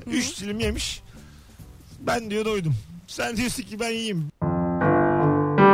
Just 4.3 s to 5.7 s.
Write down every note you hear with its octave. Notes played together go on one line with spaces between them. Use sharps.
F2
G1
D3
G3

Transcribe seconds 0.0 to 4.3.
3 dilim yemiş. Ben diyor doydum. Sen diyorsun ki ben yiyeyim.